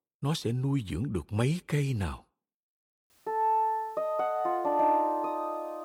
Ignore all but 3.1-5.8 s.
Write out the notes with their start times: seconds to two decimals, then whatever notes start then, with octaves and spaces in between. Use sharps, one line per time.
3.26 A4
3.97 D#5
4.19 F#5
4.45 F4
4.65 D4
4.79 D#4
5.24 D#6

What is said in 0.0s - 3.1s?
nó sẽ nuôi dưỡng được mấy cây nào.